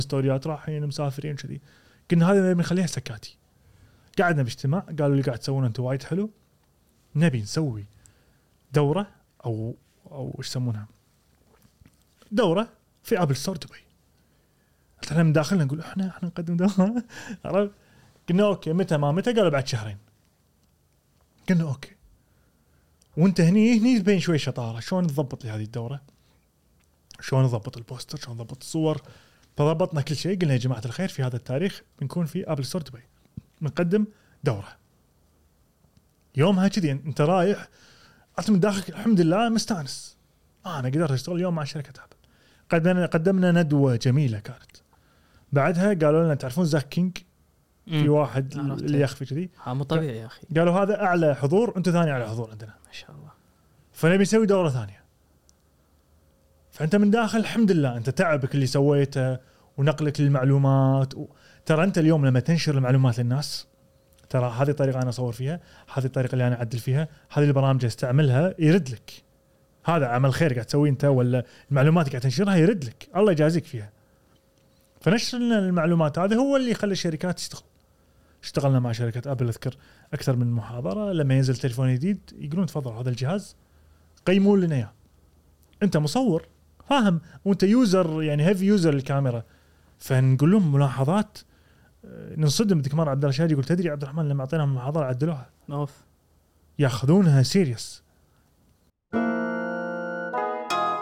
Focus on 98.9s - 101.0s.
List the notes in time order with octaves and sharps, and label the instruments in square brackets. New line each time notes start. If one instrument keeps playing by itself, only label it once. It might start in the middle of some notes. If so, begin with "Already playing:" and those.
[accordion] F3 F6 F#6 [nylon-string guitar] A#3 E4 E5
[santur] B3 G#4 [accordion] B4 D#5
[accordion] B2 E3 G#3 [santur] F4 [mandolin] G#4